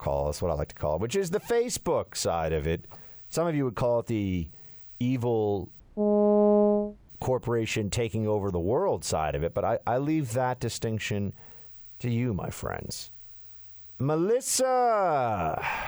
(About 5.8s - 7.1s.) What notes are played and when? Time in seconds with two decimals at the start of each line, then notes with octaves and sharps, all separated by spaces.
5.99 G#3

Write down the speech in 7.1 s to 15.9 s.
corporation taking over the world side of it, but I, I leave that distinction to you, my friends. Melissa